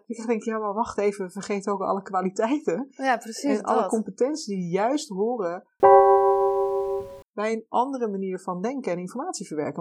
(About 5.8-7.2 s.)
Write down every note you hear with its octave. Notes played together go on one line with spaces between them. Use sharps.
G4 C#5 G5 B5